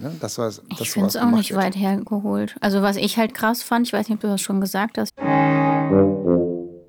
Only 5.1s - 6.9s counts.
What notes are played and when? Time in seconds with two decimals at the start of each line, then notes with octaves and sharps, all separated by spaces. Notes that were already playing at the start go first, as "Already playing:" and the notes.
5.20 D#3 G#3 C#4
5.91 G2
6.25 F2